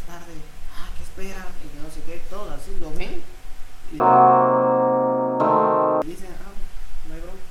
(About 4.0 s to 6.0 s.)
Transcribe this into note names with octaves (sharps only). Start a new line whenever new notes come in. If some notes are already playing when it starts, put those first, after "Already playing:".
Already playing: C3 F#3 A#3 D#4
D#3 A3 C4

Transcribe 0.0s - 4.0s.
es tarde, ah, ¿qué espera? Y que no sé qué, todos así lo ven y